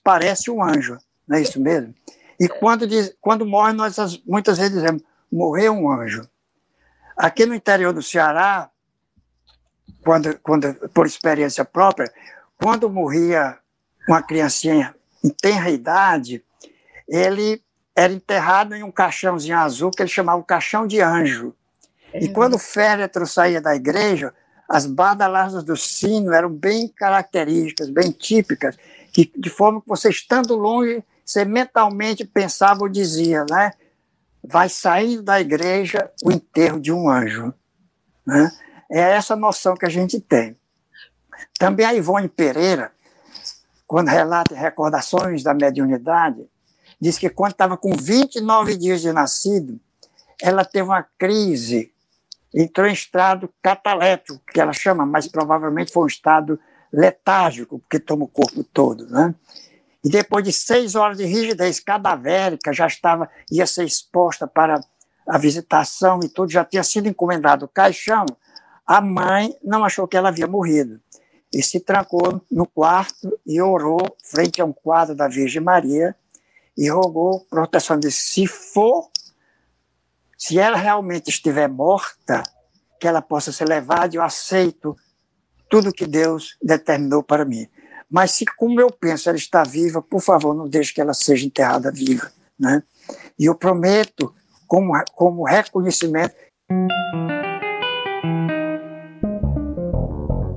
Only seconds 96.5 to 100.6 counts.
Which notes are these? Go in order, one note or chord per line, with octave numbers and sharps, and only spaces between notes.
F#3
F5
E3
D4
G4
G#4
B4
G4
E3
D#4
G#3
C#2
D4
F3
E1
D2
F1
F#2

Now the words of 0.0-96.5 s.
parece um anjo, não é isso mesmo? E quando, diz, quando morre, nós muitas vezes dizemos, morreu um anjo. Aqui no interior do Ceará, quando, quando, por experiência própria, quando morria uma criancinha em tenra idade, ele era enterrado em um caixãozinho azul que ele chamava caixão de anjo. E quando o féretro saía da igreja, as badaladas do sino eram bem características, bem típicas, que, de forma que você, estando longe, você mentalmente pensava ou dizia, né? Vai saindo da igreja o enterro de um anjo. Né? É essa noção que a gente tem. Também a Ivone Pereira, quando relata recordações da mediunidade, diz que quando estava com 29 dias de nascido, ela teve uma crise entrou em estado cataléptico, que ela chama, mas provavelmente foi um estado letárgico, porque toma o corpo todo, né? E depois de seis horas de rigidez cadavérica, já estava, ia ser exposta para a visitação e tudo, já tinha sido encomendado o caixão, a mãe não achou que ela havia morrido. E se trancou no quarto e orou frente a um quadro da Virgem Maria e rogou proteção de se for se ela realmente estiver morta, que ela possa ser levada, eu aceito tudo que Deus determinou para mim. Mas se, como eu penso, ela está viva, por favor, não deixe que ela seja enterrada viva. Né? E eu prometo, como, como reconhecimento,